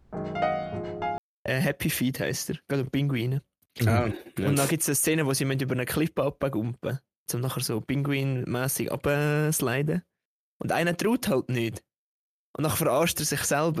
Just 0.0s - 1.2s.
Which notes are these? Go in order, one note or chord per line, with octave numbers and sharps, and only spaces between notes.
F#2 D#3 G#3
F5
D#5 F#5
G#2 F3 G#3
F5 G#5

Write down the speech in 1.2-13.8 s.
Äh, Happy Feet heisst er, geht um Pinguine. Ah, Und dann gibt es eine Szene, wo sie müssen über eine Klippe abgumpen um nachher so Pinguin-mässig abzusliden. Und einer traut halt nicht. Und dann verarscht er sich selber.